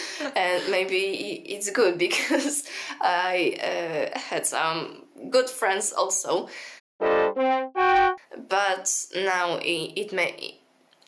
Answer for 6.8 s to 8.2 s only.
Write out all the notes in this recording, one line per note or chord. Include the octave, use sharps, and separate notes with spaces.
G3 D4 F4 A4 C5 D#5
C4
F#4 G5